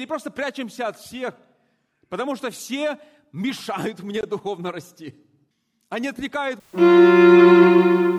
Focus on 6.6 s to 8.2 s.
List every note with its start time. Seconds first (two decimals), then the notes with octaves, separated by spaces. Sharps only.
6.76 F#3 F4